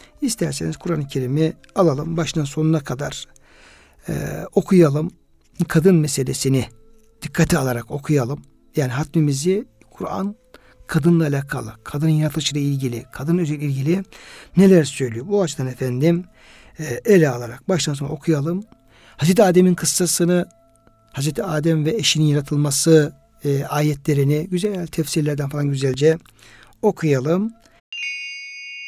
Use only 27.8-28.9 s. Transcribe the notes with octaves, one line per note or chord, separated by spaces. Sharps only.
F7
D#7
C#7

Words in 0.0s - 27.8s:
isterseniz Kur'an-ı Kerim'i alalım başından sonuna kadar e, okuyalım. Kadın meselesini dikkate alarak okuyalım. Yani hatmimizi Kur'an kadınla alakalı, kadının yaratılışıyla ilgili, kadın özel ilgili neler söylüyor? Bu açıdan efendim e, ele alarak baştan sona okuyalım. Hazreti Adem'in kıssasını, Hazreti Adem ve eşinin yaratılması e, ayetlerini güzel tefsirlerden falan güzelce okuyalım.